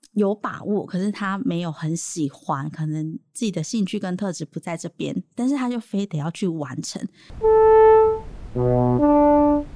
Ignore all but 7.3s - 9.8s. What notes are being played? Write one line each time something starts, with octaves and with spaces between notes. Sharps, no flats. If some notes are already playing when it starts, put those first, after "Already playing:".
A4
B2
D4